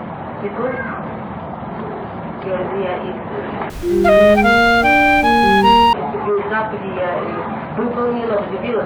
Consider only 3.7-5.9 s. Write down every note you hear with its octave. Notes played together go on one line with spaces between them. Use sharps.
F4
G3 G4
F5
D#5
G#3 G#4
G5
A#3 A#4 F5
D4 D5 G5
A#3 A#4 G#5
G3 G4
A#3 A#4 A#5